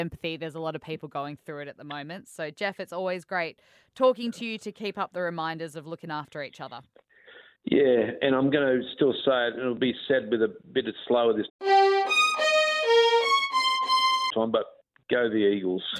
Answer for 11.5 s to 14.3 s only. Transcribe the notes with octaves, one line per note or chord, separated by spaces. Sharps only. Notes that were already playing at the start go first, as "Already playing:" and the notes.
G4
D#6
D#5
A#4
C#6
C6
C6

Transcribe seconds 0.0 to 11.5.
empathy. There's a lot of people going through it at the moment. So Jeff, it's always great talking to you to keep up the reminders of looking after each other. Yeah, and I'm going to still say it. and It'll be said with a bit of slower this